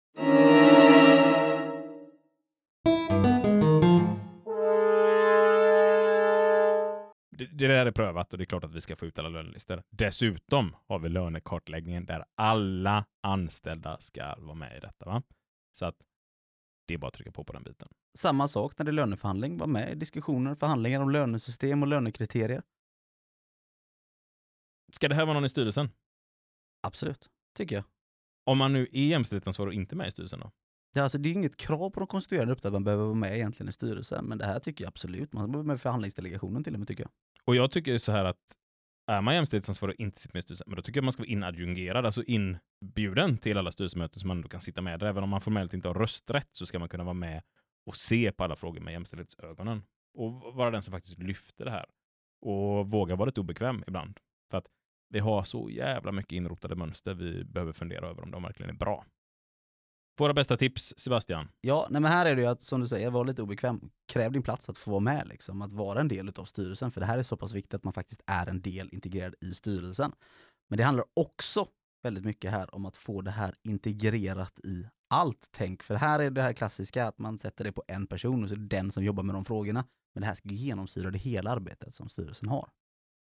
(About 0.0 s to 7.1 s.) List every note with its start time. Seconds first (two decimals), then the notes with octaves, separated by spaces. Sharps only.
0.19 D#3 E3 C#4 D4 E5 A#5
2.86 E4
3.10 G2
3.24 B3
3.44 G#3
3.61 D#3
3.82 F3
3.97 G#2
4.48 G#3 A4